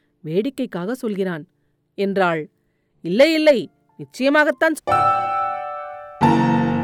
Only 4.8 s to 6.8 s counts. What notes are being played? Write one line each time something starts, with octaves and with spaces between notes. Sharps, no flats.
D5 F#5 G5 E6
F#1 E3 A#3 A5 A#5